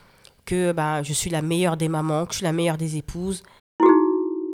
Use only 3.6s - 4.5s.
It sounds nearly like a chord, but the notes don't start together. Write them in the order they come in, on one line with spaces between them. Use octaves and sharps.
E4 F#4 G#4 D#4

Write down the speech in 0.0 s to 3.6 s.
que bah, je suis la meilleure des mamans, que je suis la meilleure des épouses,